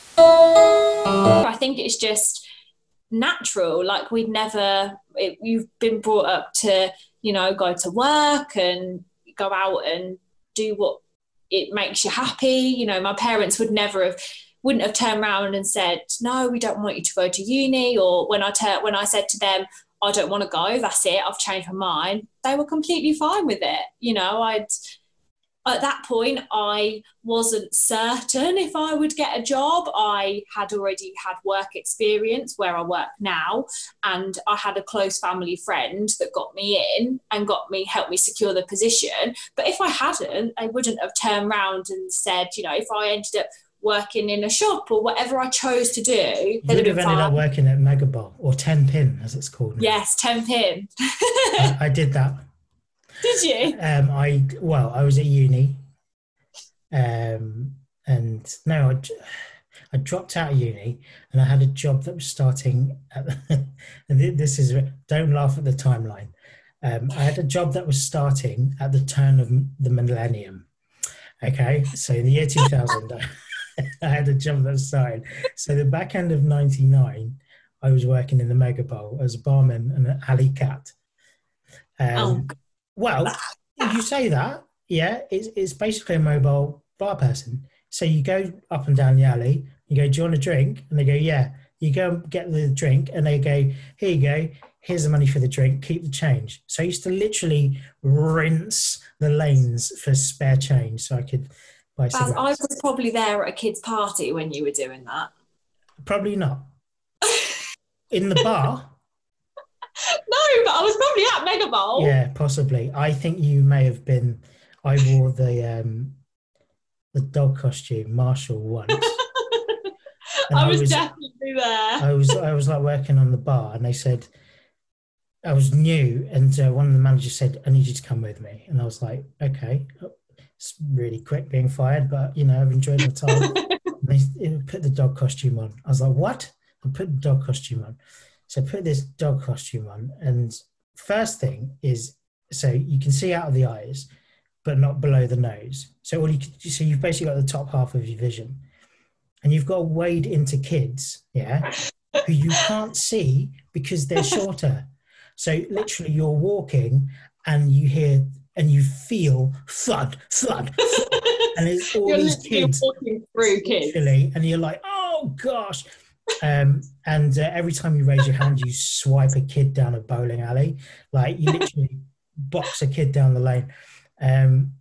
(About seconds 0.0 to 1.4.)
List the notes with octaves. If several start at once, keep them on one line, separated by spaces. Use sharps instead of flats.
E4
G#4
G3
A2